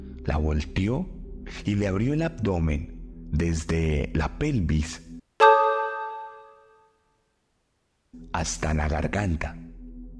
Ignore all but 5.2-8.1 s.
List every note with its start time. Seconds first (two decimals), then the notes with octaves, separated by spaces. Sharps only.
5.40 A4 C#5 A5 D6 D#6 G6